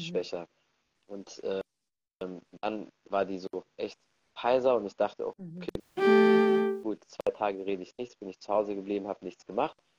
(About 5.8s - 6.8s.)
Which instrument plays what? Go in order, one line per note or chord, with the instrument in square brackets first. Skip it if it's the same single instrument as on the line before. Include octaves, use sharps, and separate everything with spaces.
[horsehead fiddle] A3 G4